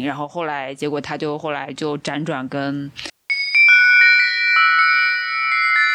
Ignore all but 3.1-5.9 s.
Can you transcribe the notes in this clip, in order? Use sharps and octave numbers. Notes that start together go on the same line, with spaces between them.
C#7
D7
F#6
A#6
B6
E6
C#7
C7
A6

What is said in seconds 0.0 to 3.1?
然后后来结果他就后来就辗转跟，